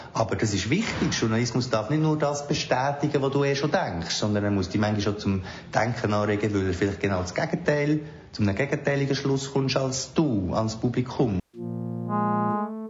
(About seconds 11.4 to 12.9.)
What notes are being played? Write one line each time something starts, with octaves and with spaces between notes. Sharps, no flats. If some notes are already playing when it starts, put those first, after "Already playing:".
A#2 F3
G#3
A3